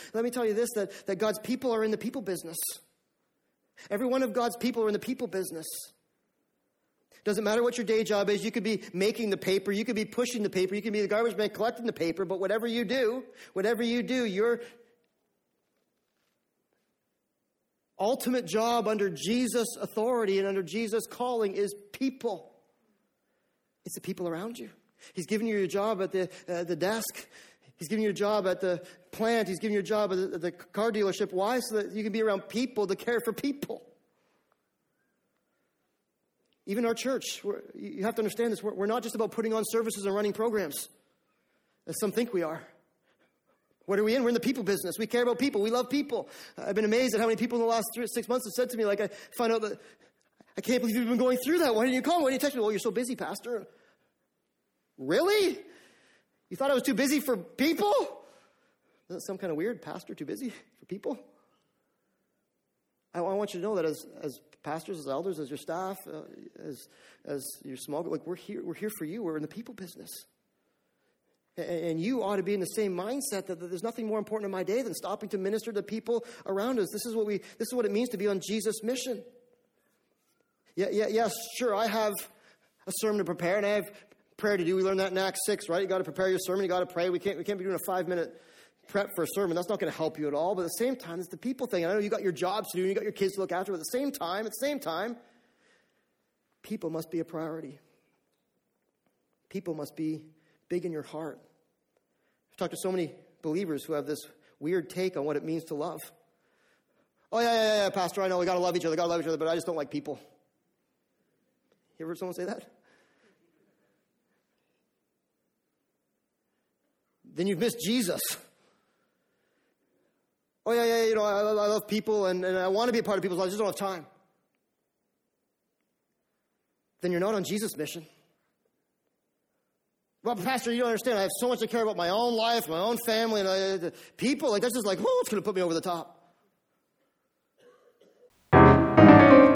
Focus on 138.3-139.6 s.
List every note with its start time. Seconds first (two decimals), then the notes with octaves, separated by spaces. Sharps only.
138.53 E2 C3 E3 G#3 C#4
138.97 A1 G#2 E3 G3 D#4
139.08 D4
139.19 C#4
139.30 C4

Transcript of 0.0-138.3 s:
Let me tell you this that, that God's people are in the people business. Every one of God's people are in the people business. Doesn't matter what your day job is. You could be making the paper. You could be pushing the paper. You could be the garbage man collecting the paper. But whatever you do, whatever you do, you're ultimate job under Jesus' authority and under Jesus' calling is people. It's the people around you. He's giving you your job at the, uh, the desk. He's giving you a job at the plant. He's giving you a job at the, the car dealership. Why? So that you can be around people to care for people. Even our church, you have to understand this. We're, we're not just about putting on services and running programs, as some think we are. What are we in? We're in the people business. We care about people. We love people. I've been amazed at how many people in the last three, six months have said to me, like, I find out that I can't believe you've been going through that. Why didn't you call? Why didn't you text me? Well, you're so busy, Pastor. Really? You thought I was too busy for people? Is that some kind of weird pastor too busy for people? I, I want you to know that as, as pastors, as elders, as your staff, uh, as, as your small group, like we're here, we're here for you. We're in the people business. And you ought to be in the same mindset that there's nothing more important in my day than stopping to minister to people around us. This is what we, this is what it means to be on Jesus' mission. Yeah, yeah, yes, sure, I have a sermon to prepare and I have prayer to do. We learned that in Acts 6, right? You got to prepare your sermon, you got to pray. We can't, we can't be doing a five minute prep for a sermon. That's not going to help you at all. But at the same time, it's the people thing. I know you got your jobs to do and you got your kids to look after, but at the same time, at the same time, people must be a priority. People must be big in your heart. I've talked to so many believers who have this weird take on what it means to love. Oh, yeah, yeah, yeah, Pastor, I know we got to love each other, got to love each other, but I just don't like people. You ever heard someone say that? Then you've missed Jesus. Oh, yeah, yeah, you know, I, I love people and, and I want to be a part of people's lives, I just don't have time. Then you're not on Jesus' mission. Well, Pastor, you don't understand. I have so much to care about my own life, my own family, and uh, people. Like, that's just like, whoa, it's going to put me over the top.